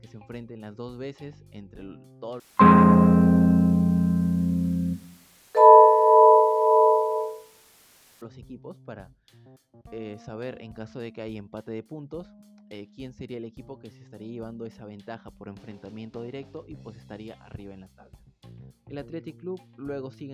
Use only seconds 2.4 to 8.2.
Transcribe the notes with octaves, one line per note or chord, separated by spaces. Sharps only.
F2 G#3 C4 C6
A4 B4 D#5 A5 B5